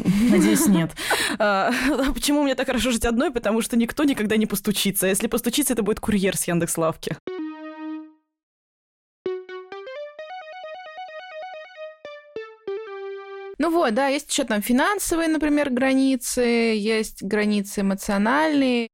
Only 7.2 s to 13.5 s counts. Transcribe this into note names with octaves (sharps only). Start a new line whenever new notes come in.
F#4
D#4
F#4
F#4
G4
C5
D5
D#5
F#5
D#5
F#5
D#5
F#5
D#5
F#5
D#5
F#5
D#5
F#5
D#5
F#5
D#5
D5
A4
G4
A4
G4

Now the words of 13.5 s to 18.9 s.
Ну вот, да, есть еще там финансовые, например, границы, есть границы эмоциональные.